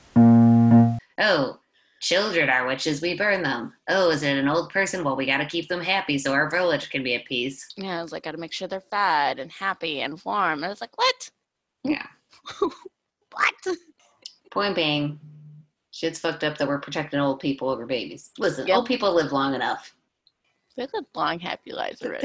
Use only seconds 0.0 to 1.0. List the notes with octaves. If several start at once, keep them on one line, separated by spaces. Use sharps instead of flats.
A#2
A#2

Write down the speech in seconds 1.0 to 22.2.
oh, children are witches, we burn them. Oh, is it an old person? Well, we got to keep them happy so our village can be at peace. Yeah, I was like, gotta make sure they're fed and happy and warm. And I was like, what? Yeah. What? Point being, shit's fucked up that we're protecting old people over babies. Listen, Yep. old people live long enough. They live long, happy lives already.